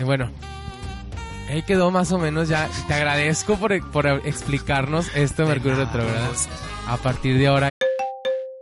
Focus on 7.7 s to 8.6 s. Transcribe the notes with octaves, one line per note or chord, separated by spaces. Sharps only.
C5
G5
C5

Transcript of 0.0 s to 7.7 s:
bueno, ahí quedó más o menos ya. Te agradezco por, por explicarnos esto de Mercurio gusto. A partir de ahora